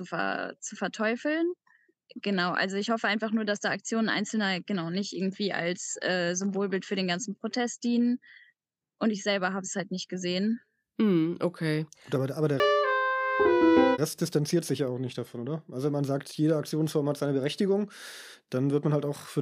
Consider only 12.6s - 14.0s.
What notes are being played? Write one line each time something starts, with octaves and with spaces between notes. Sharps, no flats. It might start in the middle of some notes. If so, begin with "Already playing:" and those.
Already playing: G#4 D5
C5
G#4
F4 B4
E4
C4